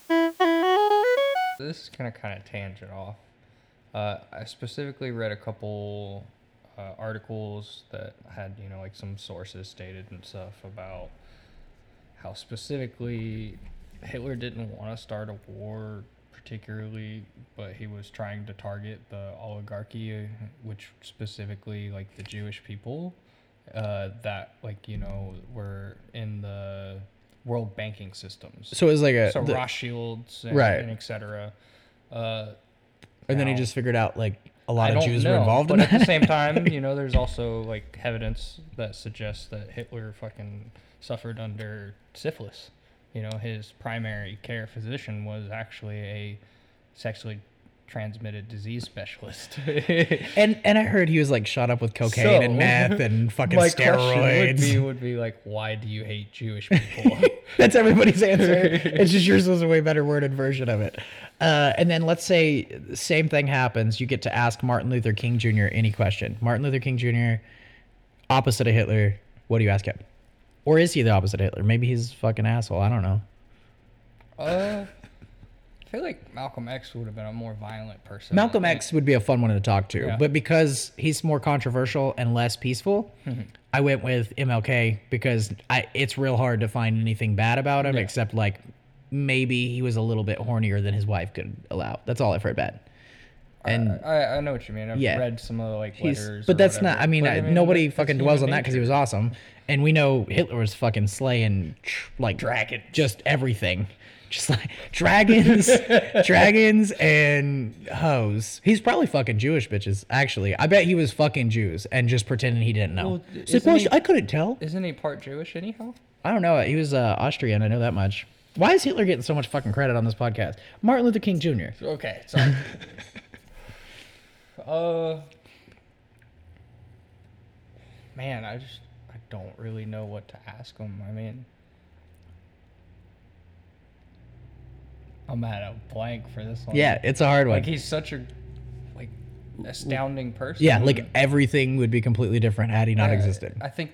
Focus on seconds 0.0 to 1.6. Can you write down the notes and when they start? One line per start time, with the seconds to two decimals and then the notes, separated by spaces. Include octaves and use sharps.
0.10 E4
0.41 F#4
0.45 E4
0.63 F#4
0.77 G#4
0.90 G#4
1.04 B4
1.17 C#5
1.35 F#5